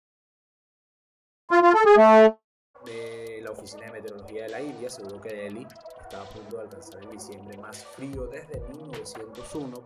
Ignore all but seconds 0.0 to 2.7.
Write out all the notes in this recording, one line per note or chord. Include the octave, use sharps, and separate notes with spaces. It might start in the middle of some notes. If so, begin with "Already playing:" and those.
F4
F4
A4
G#4
A3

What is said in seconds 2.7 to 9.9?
De la Oficina de Meteorología de la India aseguró que Delhi está a punto de alcanzar el diciembre más frío desde 1901